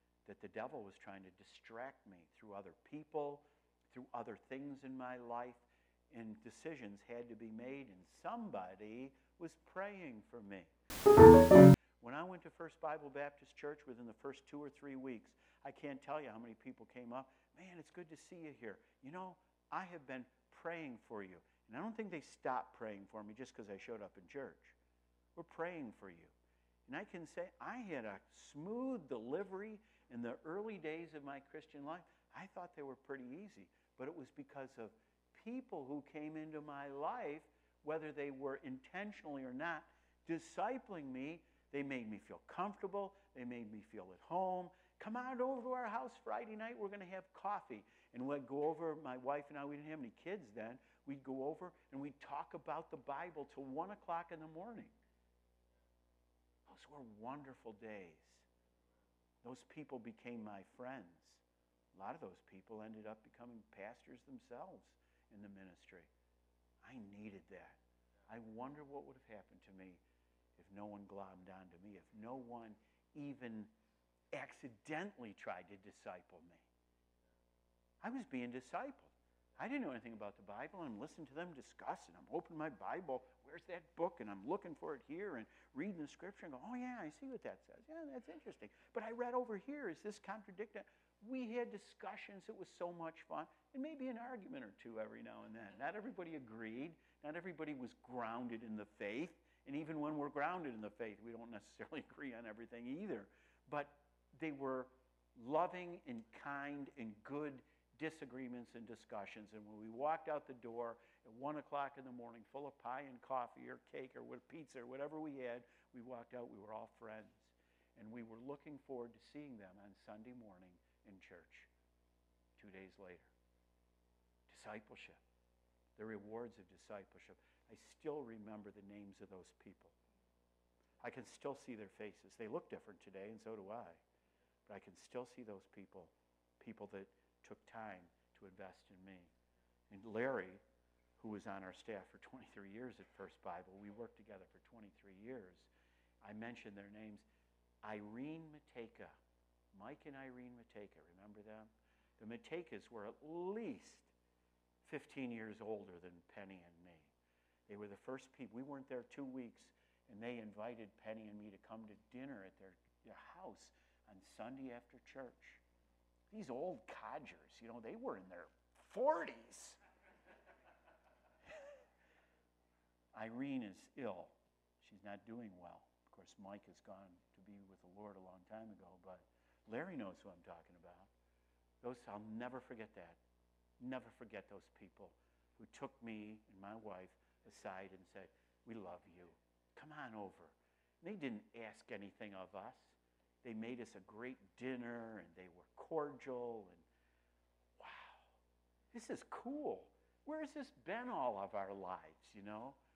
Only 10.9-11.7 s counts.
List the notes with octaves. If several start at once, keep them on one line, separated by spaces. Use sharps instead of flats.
G#4
E2 A4
C#5
C#3 F#3 D5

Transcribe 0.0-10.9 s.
that the devil was trying to distract me through other people, through other things in my life, and decisions had to be made, and somebody was praying for me.